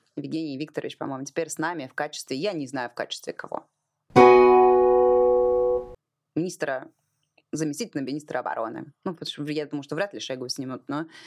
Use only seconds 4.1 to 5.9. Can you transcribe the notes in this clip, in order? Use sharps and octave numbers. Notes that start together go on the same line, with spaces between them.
B3 F#4 B4 D#5 E5 G#5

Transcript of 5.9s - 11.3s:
министра заместителя министра обороны. Ну, потому что я думаю, что вряд ли Шойгу снимут, но